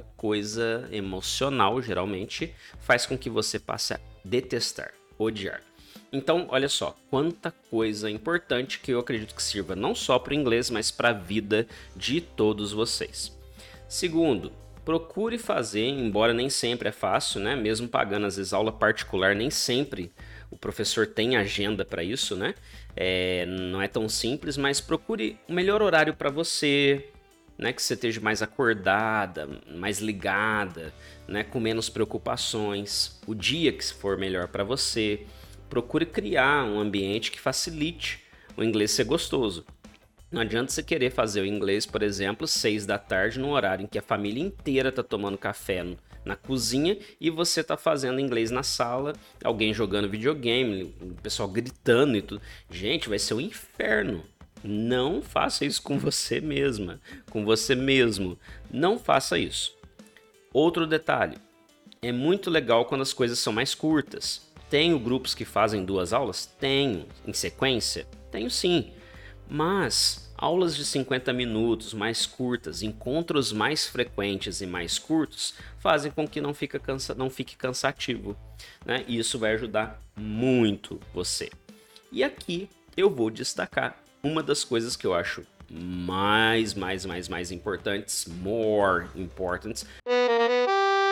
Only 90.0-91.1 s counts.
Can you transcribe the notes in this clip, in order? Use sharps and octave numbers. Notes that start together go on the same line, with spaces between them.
B3
A#3
A#3
B3
G4